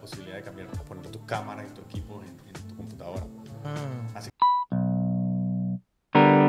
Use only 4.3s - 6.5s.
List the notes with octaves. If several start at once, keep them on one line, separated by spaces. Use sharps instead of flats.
B5
B1
D3 G3 B3 A#4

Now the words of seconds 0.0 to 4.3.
posibilidad de cambiar, poner tu cámara y tu equipo en, en tu computadora. Mm, Así